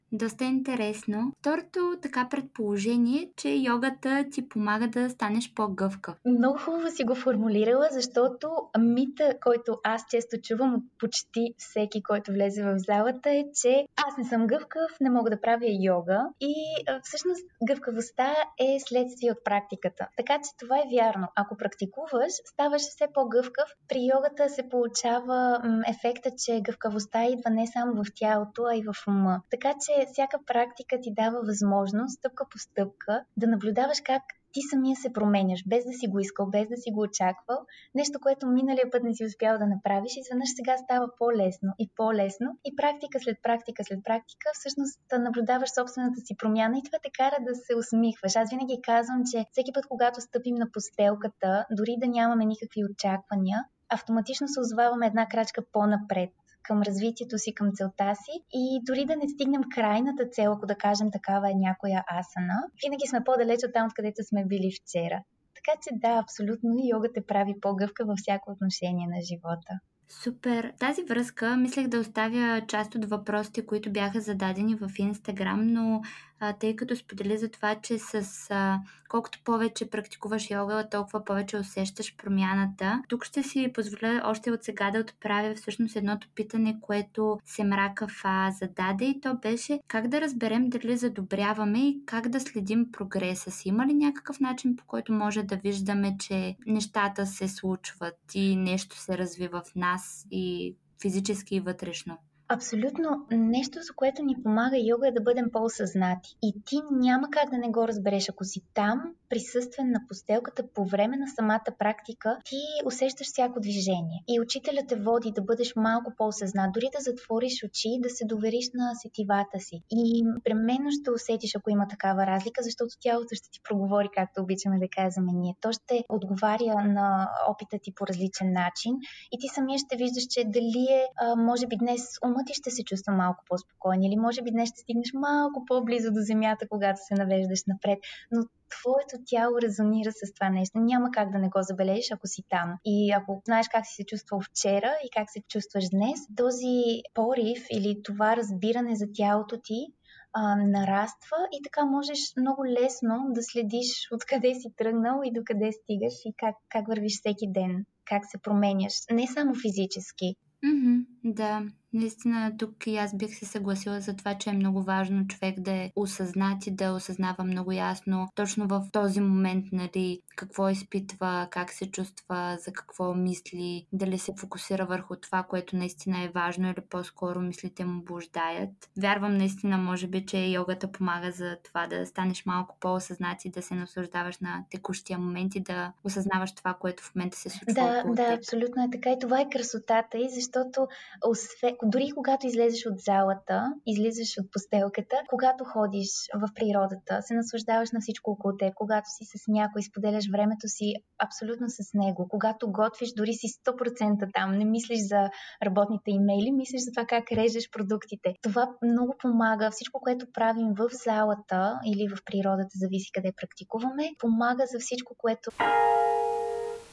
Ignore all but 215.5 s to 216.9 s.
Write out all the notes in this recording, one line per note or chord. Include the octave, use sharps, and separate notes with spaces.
G#4 A#4 F5 A#5 B5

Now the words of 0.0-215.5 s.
Доста интересно. Второто така предположение, че йогата ти помага да станеш по-гъвка. Много хубаво си го формулирала, защото мита, който аз често чувам от почти всеки, който влезе в залата е, че аз не съм гъвкав, не мога да правя йога и всъщност гъвкавостта е следствие от практиката. Така че това е вярно. Ако практикуваш, ставаш все по-гъвкав. При йогата се получава ефекта, че гъвкавостта идва не само в тялото, а и в ума. Така че всяка практика ти дава възможност, стъпка по стъпка, да наблюдаваш как ти самия се променяш, без да си го искал, без да си го очаквал. Нещо, което миналия път не си успял да направиш, изведнъж сега става по-лесно и по-лесно. И практика след практика след практика, всъщност наблюдаваш собствената си промяна и това те кара да се усмихваш. Аз винаги казвам, че всеки път, когато стъпим на постелката, дори да нямаме никакви очаквания, автоматично се озоваваме една крачка по-напред към развитието си, към целта си и дори да не стигнем крайната цел, ако да кажем такава е някоя асана, винаги сме по-далеч от там, откъдето сме били вчера. Така че да, абсолютно йога те прави по-гъвка във всяко отношение на живота. Супер! Тази връзка мислех да оставя част от въпросите, които бяха зададени в Инстаграм, но а, тъй като сподели за това, че с а, колкото повече практикуваш йога, толкова повече усещаш промяната. Тук ще си позволя още от сега да отправя всъщност едното питане, което се мрака Фа зададе и то беше как да разберем дали задобряваме и как да следим прогреса си. Има ли някакъв начин по който може да виждаме, че нещата се случват и нещо се развива в нас и физически и вътрешно? Абсолютно нещо, за което ни помага йога е да бъдем по-осъзнати. И ти няма как да не го разбереш. Ако си там, присъствен на постелката по време на самата практика, ти усещаш всяко движение. И учителят те води да бъдеш малко по-осъзнат, дори да затвориш очи да се довериш на сетивата си. И пременно ще усетиш, ако има такава разлика, защото тялото ще ти проговори, както обичаме да казваме ние. То ще отговаря на опита ти по различен начин и ти самия ще виждаш, че дали е, може би днес ума ти ще се чувства малко по-спокойно или може би днес ще стигнеш малко по-близо до земята, когато се навеждаш напред. Но твоето тяло резонира с това нещо. Няма как да не го забележиш, ако си там. И ако знаеш как си се чувствал вчера и как се чувстваш днес, този порив или това разбиране за тялото ти а, нараства и така можеш много лесно да следиш откъде си тръгнал и докъде стигаш и как, как вървиш всеки ден, как се променяш. Не само физически. Mm-hmm, да, Наистина, тук и аз бих се съгласила за това, че е много важно човек да е осъзнат и да осъзнава много ясно точно в този момент, нали, какво изпитва, как се чувства, за какво мисли, дали се фокусира върху това, което наистина е важно или по-скоро мислите му блуждаят. Вярвам наистина, може би, че йогата помага за това да станеш малко по-осъзнат и да се наслаждаваш на текущия момент и да осъзнаваш това, което в момента се случва. Да, да, теб. абсолютно е така и това е красотата и защото освен, дори когато излезеш от залата, излизаш от постелката, когато ходиш в природата, се наслаждаваш на всичко около теб, когато си с някой, споделяш времето си абсолютно с него, когато готвиш, дори си 100% там, не мислиш за работните имейли, мислиш за това как режеш продуктите. Това много помага. Всичко, което правим в залата или в природата, зависи къде практикуваме, помага за всичко, което